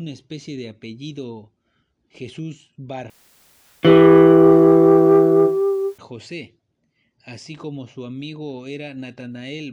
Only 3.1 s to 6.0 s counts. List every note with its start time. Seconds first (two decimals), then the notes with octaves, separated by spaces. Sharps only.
3.85 E3 G4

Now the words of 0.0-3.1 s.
una especie de apellido Jesús Bar